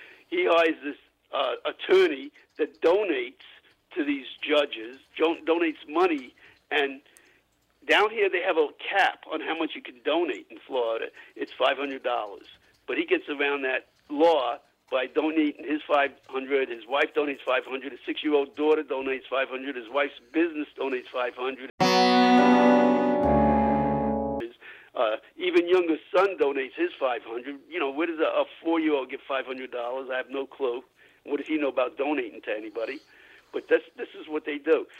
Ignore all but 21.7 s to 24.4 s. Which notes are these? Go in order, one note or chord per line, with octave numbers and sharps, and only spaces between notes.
F#3 B3
C#3 G3 D4
D2 C#3 A3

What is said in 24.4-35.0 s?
His uh, even younger son donates his five hundred. You know, where does a, a four-year-old get five hundred dollars? I have no clue. What does he know about donating to anybody? But this this is what they do.